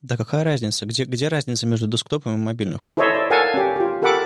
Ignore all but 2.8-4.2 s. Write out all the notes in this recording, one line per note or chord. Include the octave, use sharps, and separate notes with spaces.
E4 A4 C5 C#5 D#5 E5
D5
A4 A#4 F5 F#5 G#5 A5
C#4 G4
F4 G4
G4 A4 A#4 F#5 B5 D6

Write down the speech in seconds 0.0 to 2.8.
Да какая разница? Где, где разница между десктопом и мобильным?